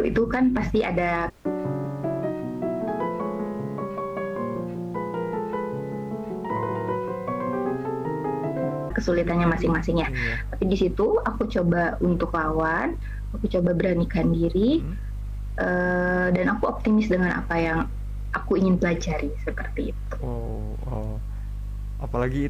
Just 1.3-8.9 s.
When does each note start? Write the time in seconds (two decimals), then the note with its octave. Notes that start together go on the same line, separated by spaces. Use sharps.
1.45 F#3 D4 D5
1.65 C#3
1.84 F#3
2.03 F#3 E4 E5
2.23 F#3 D#4 D#5
2.42 B2
2.62 F#3 E4 E5
2.81 A3
2.87 G#4 G#5
3.00 F3 B4 B5
3.20 G#3 C#5 C#6
3.39 G#3
3.59 C#3
3.78 G3 C#5 C#6
3.97 G3 C#5 C#6
4.16 G3 C#5 C#6
4.36 A#2 C5 C6
4.56 F3
4.75 F3
4.94 G#3 B4 B5
5.14 F3 A#4 A#5
5.33 G#3 A4 A5
5.53 G#3 B4 B5
5.72 C#3
5.92 G#3
6.11 A3
6.30 F#3
6.45 A#5
6.49 A2 B4 B5
6.56 C6
6.62 B4 B5
6.69 F#3
6.75 A#4 A#5
6.88 F#3 B4 B5
7.07 F#3 C5 C6
7.27 B2 C#5 C#6
7.40 C5 C6
7.46 B2
7.53 G4 G5
7.66 C3 G#4 G#5
7.85 C3 A4 A5
8.04 D#3 A#4 A#5
8.24 C3 G#4 G#5
8.43 D3 E4 E5
8.56 C4 C5
8.63 D3
8.69 C4 C5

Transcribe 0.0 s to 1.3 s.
itu kan pasti ada